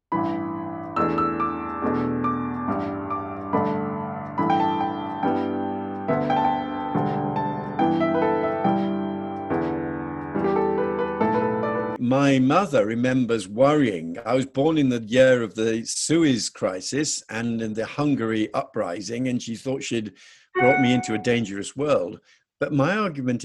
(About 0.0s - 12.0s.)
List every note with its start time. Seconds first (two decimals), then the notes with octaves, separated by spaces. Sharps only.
0.12 A1 G2 E3 B5
0.96 E2 E3 A3 D4 E6
1.18 E6
1.40 D6
1.82 E2 B2 A3 D4
2.24 D6
2.67 A1 G2 G3
3.10 D6
3.52 A1 G2 D3 A3 D4 B5
4.38 A1 G2 E3 A3 B5
4.50 G5
4.60 A5
4.81 G5
5.23 G2 G3 B3 E4 G5
6.08 D2 D3 B3 E5
6.30 G5
6.36 A5
6.44 G5
6.94 E1 D2 D3 G3
7.36 A5
7.79 G2 E3 B3 E4 G5
8.00 E5
8.15 B4
8.22 A4
8.43 E5
8.64 G1 G2 G3 E4 G5
9.50 E2 D3 B3 E4
10.35 E2 E3 G3
10.44 G4
10.56 A4
10.78 B4
10.99 B4
11.20 B1 A2 A3 E4 A4
11.34 B4
11.42 A4
11.63 D5
11.75 B4